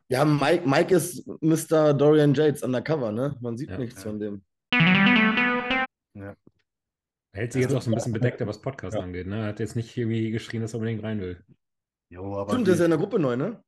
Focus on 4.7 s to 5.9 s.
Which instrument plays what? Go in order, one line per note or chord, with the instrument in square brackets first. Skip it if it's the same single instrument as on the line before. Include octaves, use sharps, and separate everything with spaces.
[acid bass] B3
E3
F#3
G3
B3
A3
B3
C4